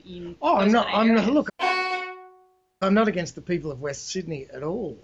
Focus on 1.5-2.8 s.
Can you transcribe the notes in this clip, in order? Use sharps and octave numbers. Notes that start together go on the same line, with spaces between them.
F#4